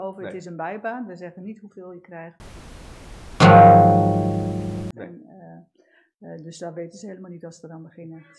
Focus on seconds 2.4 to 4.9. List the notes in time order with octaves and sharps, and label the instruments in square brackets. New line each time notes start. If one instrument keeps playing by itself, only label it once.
[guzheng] G#2 D#3 F3 F#3